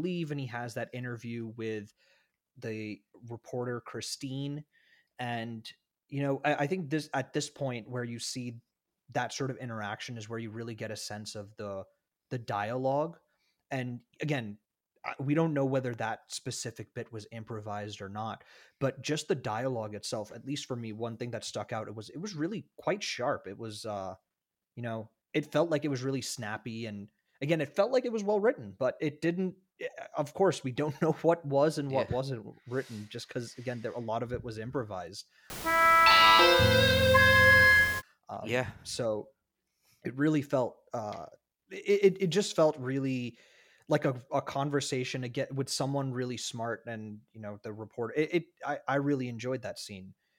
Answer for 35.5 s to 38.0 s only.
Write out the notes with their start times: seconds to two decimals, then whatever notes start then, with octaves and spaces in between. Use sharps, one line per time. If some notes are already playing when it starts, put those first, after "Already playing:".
35.65 E4
36.07 A5 B5
36.39 F4 B4 C5
36.59 F2 A2
37.15 C6 G#6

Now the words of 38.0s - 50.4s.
um, yeah. so it really felt uh it, it just felt really like a, a conversation again with someone really smart and you know the reporter it, it I, I really enjoyed that scene.